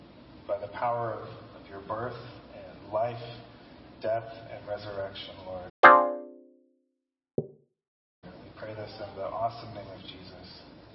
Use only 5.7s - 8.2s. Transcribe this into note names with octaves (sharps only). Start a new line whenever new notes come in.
C4 D4 F4 G#4 C5 D5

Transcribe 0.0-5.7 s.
by the power of, of your birth and life, death, and resurrection, Lord.